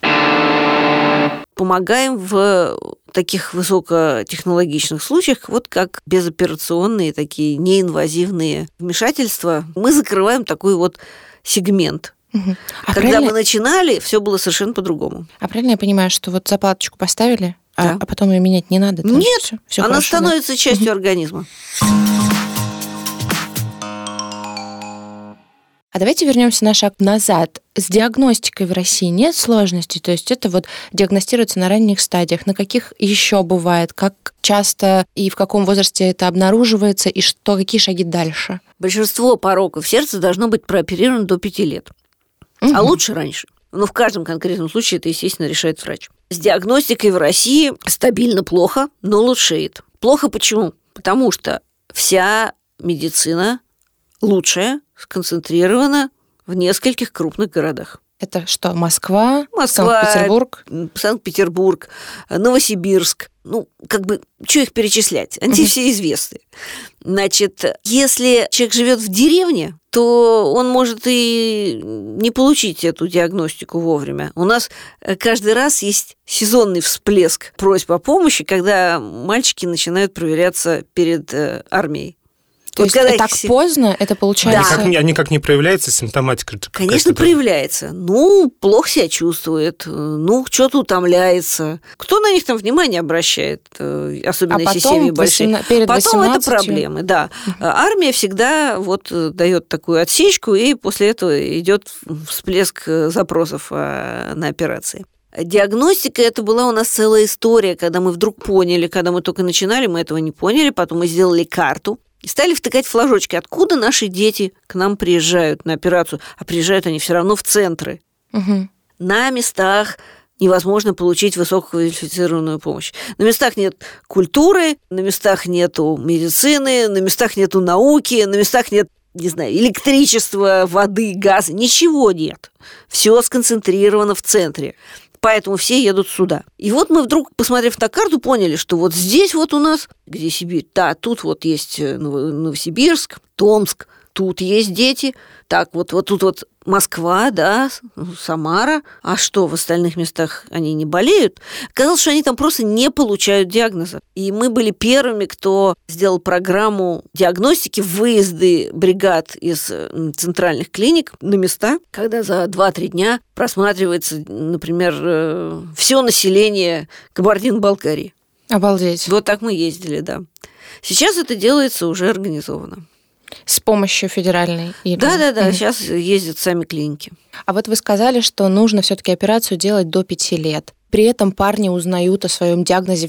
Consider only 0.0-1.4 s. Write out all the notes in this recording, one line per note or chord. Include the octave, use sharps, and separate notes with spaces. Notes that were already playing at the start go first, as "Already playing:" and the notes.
D#2 D3